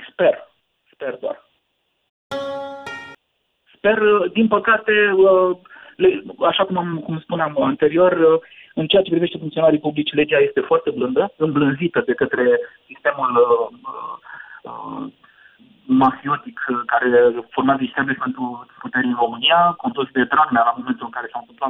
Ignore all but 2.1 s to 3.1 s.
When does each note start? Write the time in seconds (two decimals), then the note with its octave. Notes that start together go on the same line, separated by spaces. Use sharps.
2.31 C#4
2.86 A#4